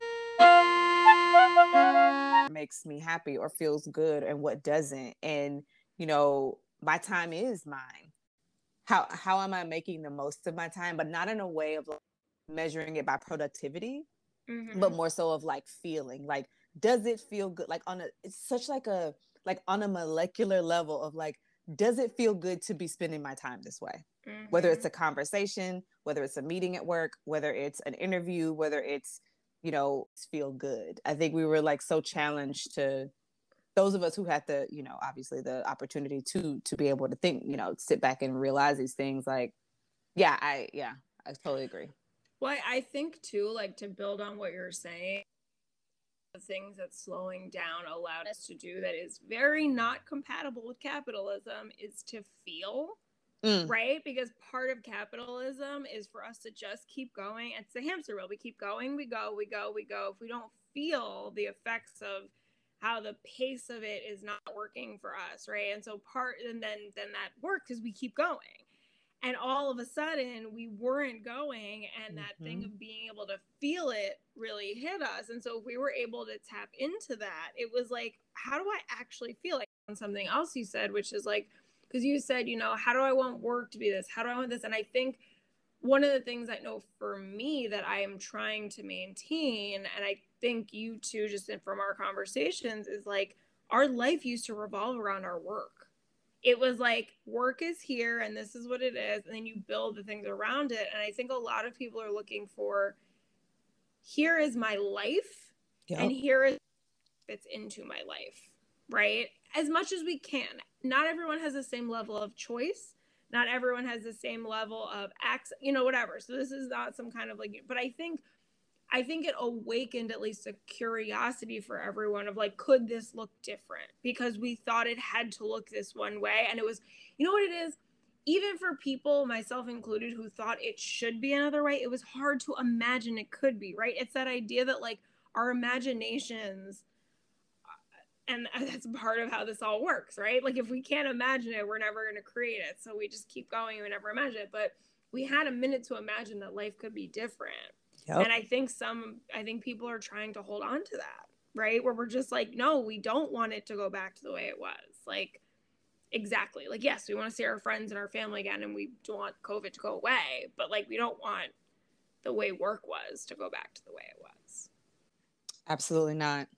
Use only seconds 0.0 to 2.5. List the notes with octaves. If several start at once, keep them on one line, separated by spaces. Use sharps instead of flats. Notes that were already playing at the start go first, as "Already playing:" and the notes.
Already playing: A#4
F4 F5
A5
F5
F#5
F5
C#4 F5
F#5
F5
A#5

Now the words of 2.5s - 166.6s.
makes me happy or feels good, and what doesn't, and you know, my time is mine how how am I making the most of my time, but not in a way of like measuring it by productivity, mm-hmm. but more so of like feeling. Like does it feel good? Like on a it's such like a like on a molecular level of like does it feel good to be spending my time this way? Mm-hmm. whether it's a conversation whether it's a meeting at work whether it's an interview whether it's you know feel good. I think we were like so challenged to those of us who had the you know obviously the opportunity to to be able to think you know sit back and realize these things like yeah i yeah i totally agree. Well i think too like to build on what you're saying the things that slowing down allowed us to do that is very not compatible with capitalism is to feel mm. right? Because part of capitalism is for us to just keep going. It's the hamster wheel. We keep going we go we go we go. If we don't feel the effects of how the pace of it is not working for us right? And so part and then then that worked because we keep going. And all of a sudden we weren't going and that mm-hmm. thing of being able to feel it really hit us. And so if we were able to tap into that it was like how do i actually feel? Like on something else you said which is like because you said you know how do i want work to be this? How do i want this? And i think one of the things I know for me that I am trying to maintain, and I think you too, just from our conversations, is like our life used to revolve around our work. It was like work is here and this is what it is, and then you build the things around it. And I think a lot of people are looking for here is my life yep. and here is fits into my life, right? As much as we can. Not everyone has the same level of choice. Not everyone has the same level of access, you know, whatever. So this is not some kind of like, but I think I think it awakened at least a curiosity for everyone of like, could this look different? Because we thought it had to look this one way. And it was, you know what it is? Even for people, myself included, who thought it should be another way, it was hard to imagine it could be, right? It's that idea that like our imaginations, and that's part of how this all works, right? Like if we can't imagine it, we're never going to create it. So we just keep going and we never imagine it. But we had a minute to imagine that life could be different Yep. And I think some, I think people are trying to hold on to that, right? Where we're just like, no, we don't want it to go back to the way it was. Like, exactly. Like, yes, we want to see our friends and our family again, and we don't want COVID to go away, but like, we don't want the way work was to go back to the way it was. Absolutely not.